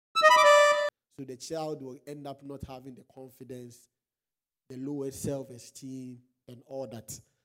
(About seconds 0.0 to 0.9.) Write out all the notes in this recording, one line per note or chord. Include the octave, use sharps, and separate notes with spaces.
E6
D#5
B5
D6
D5